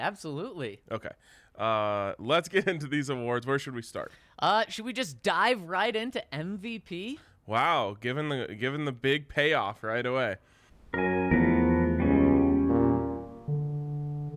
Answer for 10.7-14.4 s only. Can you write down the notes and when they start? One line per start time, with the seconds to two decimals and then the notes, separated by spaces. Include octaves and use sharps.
10.94 F#2 A#4 G#5
11.31 E2 F3 A3 B3 A#4
12.00 C#2 G3 C#4
12.69 A#2
13.48 D3